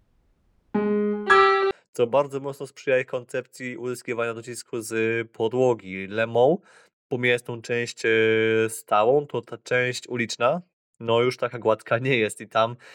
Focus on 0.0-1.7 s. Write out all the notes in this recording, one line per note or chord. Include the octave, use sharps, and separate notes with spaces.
G#3
G4 D6 E6 G#6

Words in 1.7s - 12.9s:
co bardzo mocno sprzyja koncepcji uzyskiwania docisku z podłogi. Lemą, pomijając tą część e, stałą, to ta część uliczna, no już taka gładka nie jest i tam